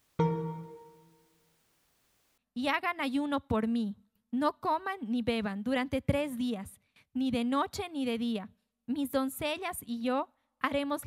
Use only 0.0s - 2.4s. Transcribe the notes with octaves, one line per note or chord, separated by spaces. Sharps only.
E3 A#4